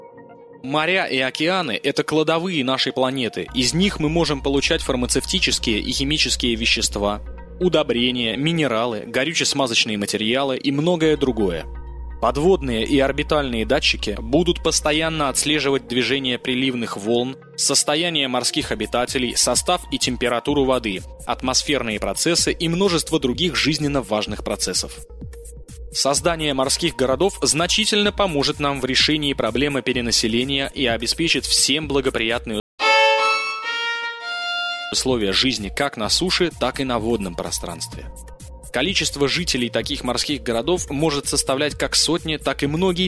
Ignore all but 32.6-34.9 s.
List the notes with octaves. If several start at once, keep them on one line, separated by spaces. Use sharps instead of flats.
A4 C#5
C#6 E6
A#4
F5